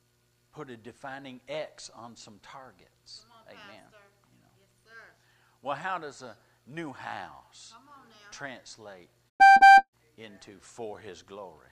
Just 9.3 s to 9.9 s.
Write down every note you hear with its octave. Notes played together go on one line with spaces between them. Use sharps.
G5
G5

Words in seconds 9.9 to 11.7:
into for His glory?